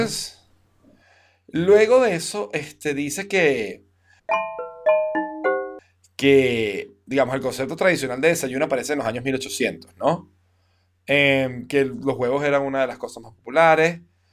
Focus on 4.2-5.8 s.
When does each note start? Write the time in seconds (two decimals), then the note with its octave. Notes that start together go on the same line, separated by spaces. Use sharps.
4.29 E5 A5 C6
4.59 B4
4.86 D#5 A5 C6
5.15 D#4
5.44 G4 C5 F#5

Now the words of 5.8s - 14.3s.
que, digamos, el concepto tradicional de desayuno aparece en los años 1800, ¿no? Em, que los huevos eran una de las cosas más populares